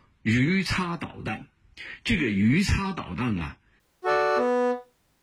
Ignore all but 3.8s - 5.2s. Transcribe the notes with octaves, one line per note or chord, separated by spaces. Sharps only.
F#4 A4 D5
B3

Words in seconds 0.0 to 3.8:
鱼叉导弹，这个鱼叉导弹啊，